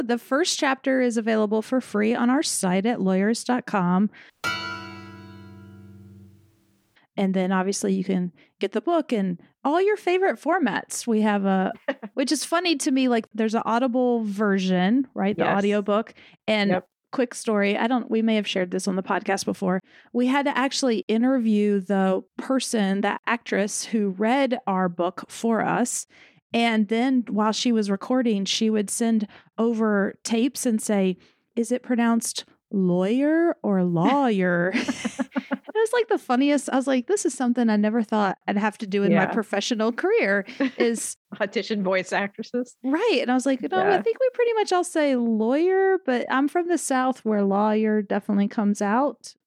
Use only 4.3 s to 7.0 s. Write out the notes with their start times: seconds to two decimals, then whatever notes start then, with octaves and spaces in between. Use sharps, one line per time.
4.44 G2 A#2 D3 E4 F#5 F6